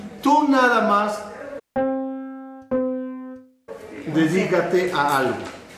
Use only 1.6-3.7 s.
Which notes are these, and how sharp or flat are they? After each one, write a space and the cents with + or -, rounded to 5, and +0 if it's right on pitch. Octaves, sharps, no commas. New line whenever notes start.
C4 +25
C4 -30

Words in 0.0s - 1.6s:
Tú nada más